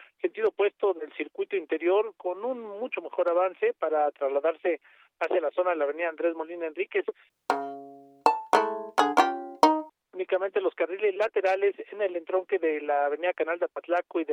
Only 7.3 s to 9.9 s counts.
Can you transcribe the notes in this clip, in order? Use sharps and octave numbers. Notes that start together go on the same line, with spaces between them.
C#3
A5
G#3 A3 E4
D3 G#4
C#4 F4 G4
D#4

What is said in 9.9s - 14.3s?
únicamente los carriles laterales en el entronque de la avenida Canal de Apatlaco y de